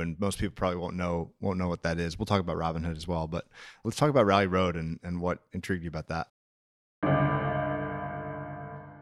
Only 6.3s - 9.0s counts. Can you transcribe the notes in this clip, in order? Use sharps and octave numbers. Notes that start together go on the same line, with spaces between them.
G1 C#2